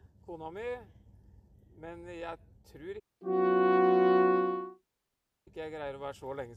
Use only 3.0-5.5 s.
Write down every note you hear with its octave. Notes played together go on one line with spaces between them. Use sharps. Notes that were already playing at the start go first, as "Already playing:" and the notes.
F#3 B3 C#4 F4 F#4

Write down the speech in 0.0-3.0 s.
kona mi. Men jeg tror